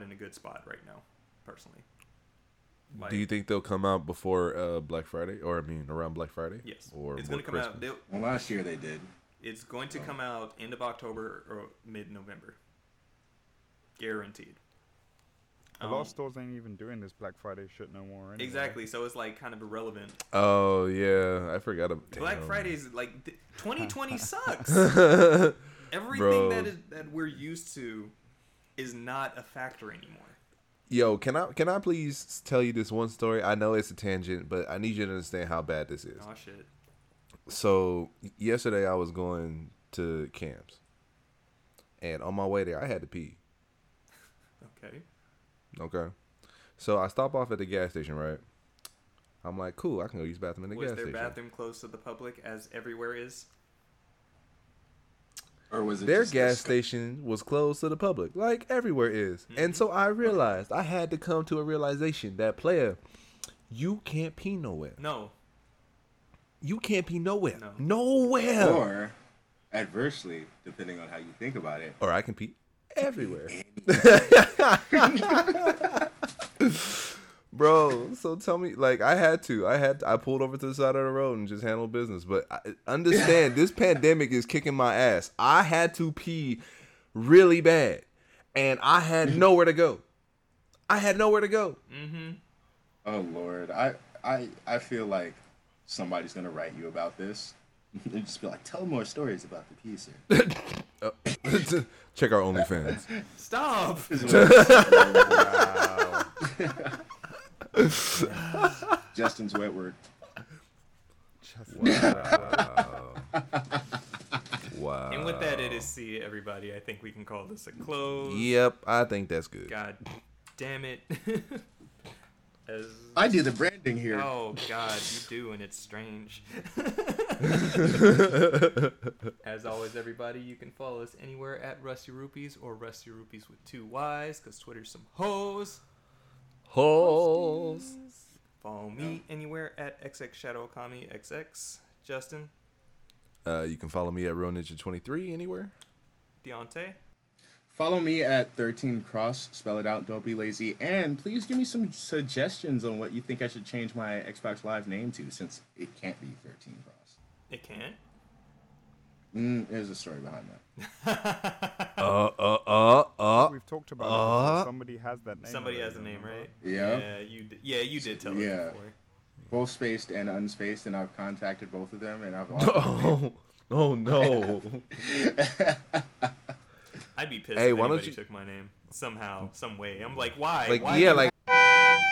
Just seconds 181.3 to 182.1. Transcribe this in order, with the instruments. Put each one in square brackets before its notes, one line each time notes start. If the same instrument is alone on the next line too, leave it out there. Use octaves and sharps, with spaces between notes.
[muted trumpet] B4 [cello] G5